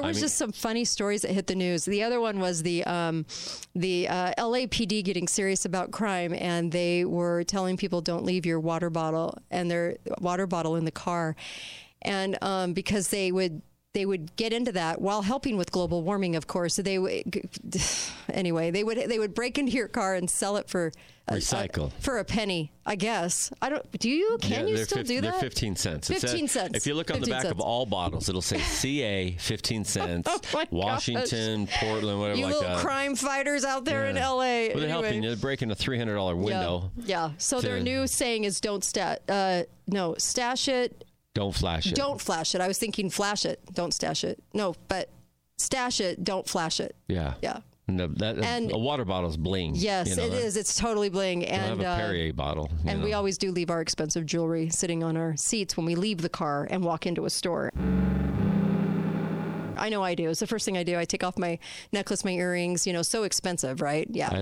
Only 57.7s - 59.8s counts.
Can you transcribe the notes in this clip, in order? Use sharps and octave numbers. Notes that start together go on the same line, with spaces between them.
C#2 F#3
G#2 E3 G3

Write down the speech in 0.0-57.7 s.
I was mean, just some funny stories that hit the news. The other one was the um, the uh, LAPD getting serious about crime, and they were telling people don't leave your water bottle and their water bottle in the car, and um, because they would. They would get into that while helping with global warming, of course. So they would, anyway, they would they would break into your car and sell it for a- a- Recycle. for a penny. I guess I don't. Do you? Can yeah, you still do that? They're 15 cents. Says- 15 cents. If you look on the back cents. of all bottles, it'll say CA 15 cents, Oh my gosh. Washington, Portland, whatever you like little that. crime fighters out there in LA. Well, they're helping you. They're breaking a $300 window. Yeah. yeah. So their new saying is don't stat uh no, stash it, Don't flash it. don't flash it. I was thinking flash it, don't stash it. No, but stash it, don't flash it. Yeah. Yeah. No, that, And- a water bottle's bling. Yes, you know it that. is. It's totally bling and have a uh, Perrier bottle. you and we always do leave our expensive jewelry sitting on our seats when we leave the car and walk into a store.